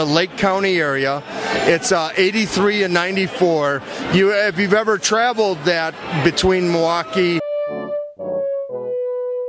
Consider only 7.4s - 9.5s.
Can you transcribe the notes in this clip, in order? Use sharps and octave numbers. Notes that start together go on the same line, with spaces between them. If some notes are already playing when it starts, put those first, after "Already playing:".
Already playing: D5
F2 D3 F#3 A3 C#4
G2 D#3 F#3 A3 C#5
B2 G#3 B3 B4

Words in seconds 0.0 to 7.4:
Lake Country area. It's uh, 83 and 94. You, if you've ever traveled that between Milwaukee